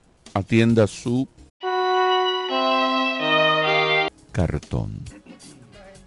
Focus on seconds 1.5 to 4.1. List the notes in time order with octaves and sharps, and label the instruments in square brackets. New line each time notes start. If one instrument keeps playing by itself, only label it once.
[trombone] F#4 [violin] B5
[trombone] C4 [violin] E5
[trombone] D#3 [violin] D#5
[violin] G4 F5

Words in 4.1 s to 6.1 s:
cartón.